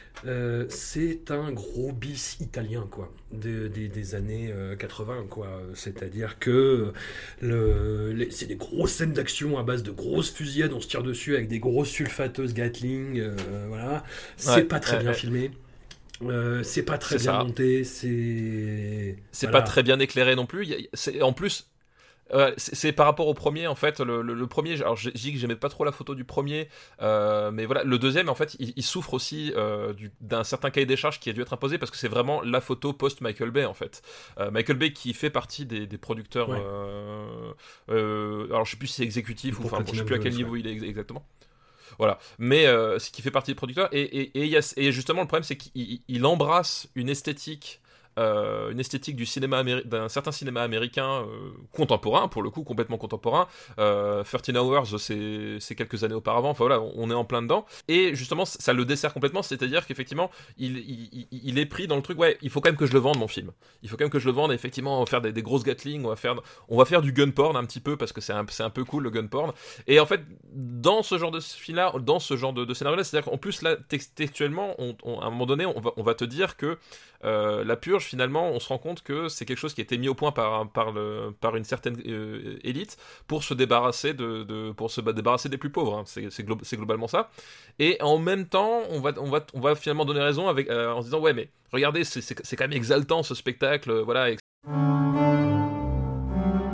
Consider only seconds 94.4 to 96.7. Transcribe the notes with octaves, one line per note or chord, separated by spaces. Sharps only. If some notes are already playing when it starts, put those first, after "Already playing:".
D3 C#4
D3 D4
G#2
C2
F#3 G3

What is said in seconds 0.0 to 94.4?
euh, c'est un gros bis italien, quoi, des, des- des années euh, 80, quoi. C'est-à-dire que le, c'est des grosses scènes d'action à base de grosses fusillades, on se tire dessus avec des grosses sulfateuses Gatling, voilà. C'est Ouais, pas très ouais, bien ouais. filmé. Euh, c'est pas très bien ça. monté, c'est. C'est voilà. pas très bien éclairé non plus. A- en plus, euh, c'est par rapport au premier, en fait. Le, le- le premier, alors j'ai dit que j'aimais pas trop la photo du premier, euh, mais voilà, le deuxième, en fait, il, il souffre aussi euh, du- d'un certain cahier des charges qui a dû être imposé parce que c'est vraiment la photo post-Michael Bay, en fait. Michael Bay qui fait partie des, des producteurs. Ouais. alors je sais plus si c'est exécutif ou enfin, bon, je sais plus à quel niveau il est ex- exactement. Voilà, mais euh, ce qui fait partie des producteurs et, et, et, justement le problème c'est qu'il il- il embrasse une esthétique, euh, une esthétique du d'un certain cinéma américain euh, contemporain pour le coup complètement contemporain. Euh, 13 Hours c'est quelques années auparavant, enfin voilà, on est en plein dedans. Et justement ça le dessert complètement, c'est-à-dire qu'effectivement il, il, il- est pris dans le truc ouais il faut quand même que je le vende mon film, il faut quand même que je le vende effectivement on va faire des, grosses Gatling, on va faire on va faire du gun porn un petit peu parce que c'est un, un peu cool le gun porn. Et en fait, dans ce genre de film-là, dans ce genre de, scénario-là, c'est-à-dire qu'en plus, là, tex- textuellement, on- à un moment donné, on va, on va te dire que euh, la purge, finalement, on se rend compte que c'est quelque chose qui a été mis au point par, par, une certaine euh, élite pour se débarrasser de, pour se ba- débarrasser des plus pauvres. hein. C'est globalement ça. Et en même temps, on va, on va, on va finalement donner raison avec, euh, en se disant, ouais, mais regardez, c'est, quand même exaltant ce spectacle, euh, voilà, avec